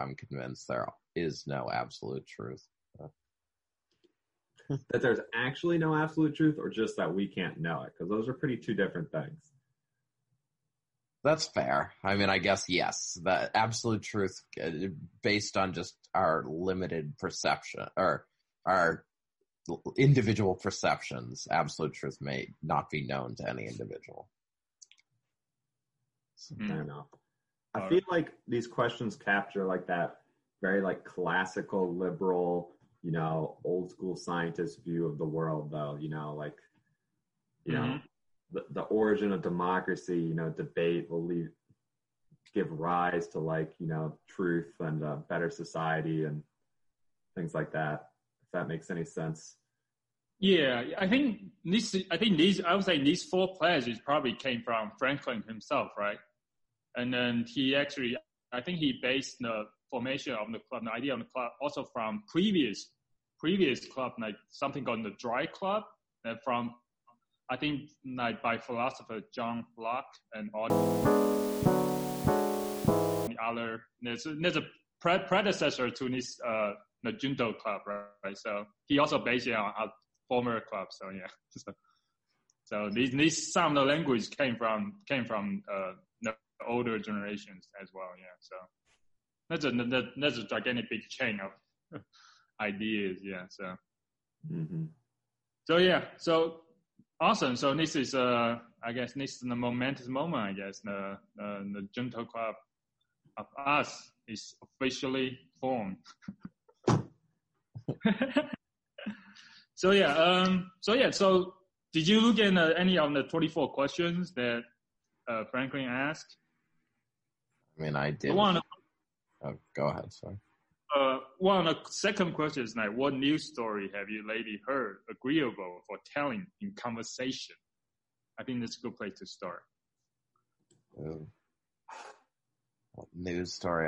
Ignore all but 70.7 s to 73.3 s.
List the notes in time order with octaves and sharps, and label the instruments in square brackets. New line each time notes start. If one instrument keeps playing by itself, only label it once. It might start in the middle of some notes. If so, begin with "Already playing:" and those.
Already playing: [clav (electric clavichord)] G#2 E3 B3
G#3 B3 D4 G#4 C#5
D3 F#3 B3 F#4
G#3 D4 F#4 A4 C#5
G#2 E3 G#3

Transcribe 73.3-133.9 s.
the other. There's there's a pre- predecessor to this uh the Junto Club, right? So he also based it on a former club. So yeah. So, so these, these some of the language came from came from uh, the older generations as well. Yeah. So that's a that, that's a gigantic big chain of ideas. Yeah. So. Mm-hmm. So yeah. So awesome. So this is uh I guess this is the momentous moment. I guess the the, the Junto Club of us is officially formed. so yeah. Um. So yeah. So did you look at uh, any of the 24 questions that uh, Franklin asked? I mean, I did. One, oh, go ahead, sorry. Uh, one of the second question is like, what news story have you lately heard agreeable for telling in conversation? I think that's a good place to start. Ooh. What news story